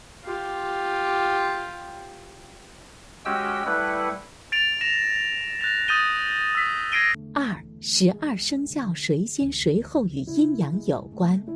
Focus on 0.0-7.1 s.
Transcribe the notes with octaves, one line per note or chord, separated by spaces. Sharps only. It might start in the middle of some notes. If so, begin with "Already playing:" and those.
F4 G4
G#3 C#4 F#4 G4 G5 E6
G3 A3 E4 B4 F#5
A6 D7 F7
A#6 E7 F7
F#6 A6 A#6 F7
D#6 G6 A6 D#7 G7
E6 B6
G#6 A#6 C7 D7 D#7 G7